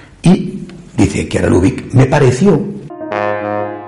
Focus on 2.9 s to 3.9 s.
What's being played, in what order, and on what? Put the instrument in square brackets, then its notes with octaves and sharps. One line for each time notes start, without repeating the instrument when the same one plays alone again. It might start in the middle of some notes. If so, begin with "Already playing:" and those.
Already playing: [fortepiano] D#4 F4
D#4
[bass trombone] G#2 [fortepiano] F4
[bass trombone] G#2
[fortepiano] F4